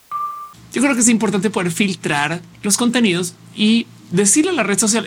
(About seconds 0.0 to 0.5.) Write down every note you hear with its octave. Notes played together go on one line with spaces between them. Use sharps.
D6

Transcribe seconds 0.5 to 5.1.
yo creo que es importante poder filtrar los contenidos y decirle a la red social